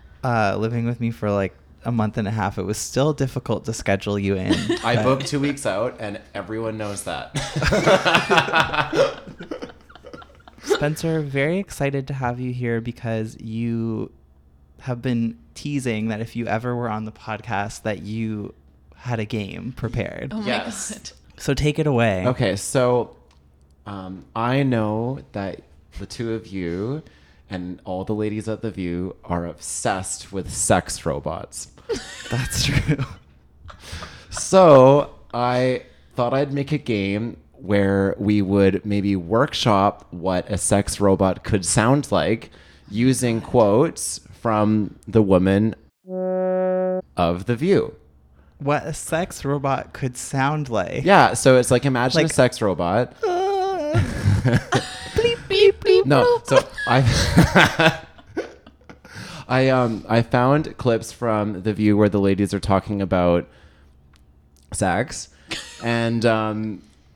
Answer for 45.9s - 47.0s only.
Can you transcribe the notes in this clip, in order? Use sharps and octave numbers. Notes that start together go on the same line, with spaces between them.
F#3